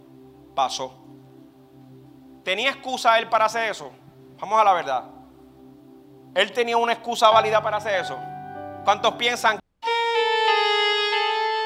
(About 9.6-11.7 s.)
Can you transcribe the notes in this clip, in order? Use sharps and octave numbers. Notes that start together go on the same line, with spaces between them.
A#4
A4
G#4
A4